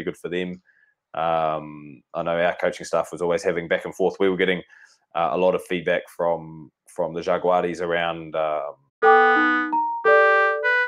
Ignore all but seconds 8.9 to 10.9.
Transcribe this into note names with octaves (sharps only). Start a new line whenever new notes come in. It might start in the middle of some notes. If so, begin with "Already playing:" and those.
B3 A4 G5 D6
D#4
A#5
G4 A4 D5
B4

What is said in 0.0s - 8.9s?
good for them. Um, I know our coaching staff was always having back and forth. We were getting uh, a lot of feedback from from the Jaguares around, um,